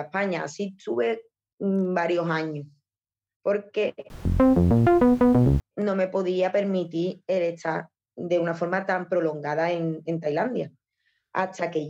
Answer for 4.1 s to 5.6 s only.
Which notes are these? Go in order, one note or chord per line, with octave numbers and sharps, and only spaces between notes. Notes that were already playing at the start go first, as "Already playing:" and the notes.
F1
C4
F2
A#2
F4
B3
B3
B2
C#2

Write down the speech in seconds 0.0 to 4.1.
a España. Así tuve mm, varios años, porque